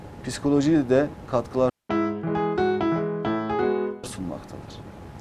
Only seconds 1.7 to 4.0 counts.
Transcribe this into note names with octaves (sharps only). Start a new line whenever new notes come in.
G#2 E4
E3 G#3
G#4
G#2 F#4
E4
E3 G#3
A2 E4
G#4
G#3 B3 F#4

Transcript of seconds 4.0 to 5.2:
sunmaktadır.